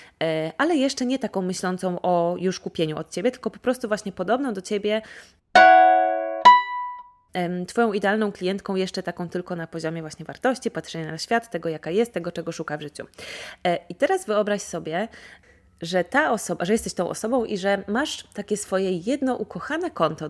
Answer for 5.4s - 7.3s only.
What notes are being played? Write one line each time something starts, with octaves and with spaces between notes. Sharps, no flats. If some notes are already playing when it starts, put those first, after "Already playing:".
E4 C#5 F#5
B5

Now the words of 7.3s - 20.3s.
Twoją idealną klientką, jeszcze taką tylko na poziomie właśnie wartości, patrzenia na świat, tego jaka jest, tego czego szuka w życiu. E, I teraz wyobraź sobie, że ta osoba, że jesteś tą osobą i że masz takie swoje jedno ukochane konto